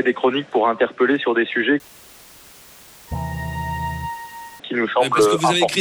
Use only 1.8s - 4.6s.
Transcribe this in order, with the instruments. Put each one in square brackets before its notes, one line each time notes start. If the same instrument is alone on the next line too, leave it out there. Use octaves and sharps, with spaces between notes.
[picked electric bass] D#2 C3 E3 [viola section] A#5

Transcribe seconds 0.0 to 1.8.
des chroniques pour interpeller sur des sujets